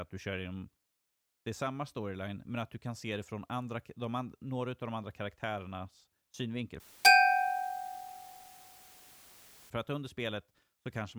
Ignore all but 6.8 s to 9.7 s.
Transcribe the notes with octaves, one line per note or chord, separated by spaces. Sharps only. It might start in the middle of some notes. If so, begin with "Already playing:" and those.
F#5 G5 G6 D#7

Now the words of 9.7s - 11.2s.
För att under spelet så kanske